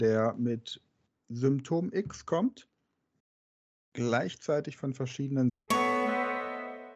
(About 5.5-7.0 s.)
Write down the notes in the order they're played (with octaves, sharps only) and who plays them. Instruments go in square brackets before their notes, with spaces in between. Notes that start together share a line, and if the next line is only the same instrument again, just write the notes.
[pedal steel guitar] A3 [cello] B3 A4 [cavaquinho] C#5
[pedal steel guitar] C5 D#5 E5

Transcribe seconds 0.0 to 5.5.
der mit Symptom X kommt, gleichzeitig von verschiedenen